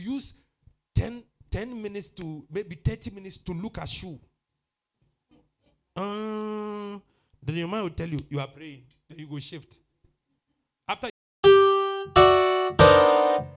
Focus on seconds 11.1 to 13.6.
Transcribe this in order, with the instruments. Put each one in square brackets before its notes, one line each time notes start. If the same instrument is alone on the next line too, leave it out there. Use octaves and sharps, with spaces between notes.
[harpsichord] G4
F#4 D5 E5 F#5
B3 D4 D#4 A#4 C5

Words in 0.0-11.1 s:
use 10 10 minutes to maybe 30 minutes to look at shoe. Uh, then your mind will tell you, you are praying. Then you go shift. After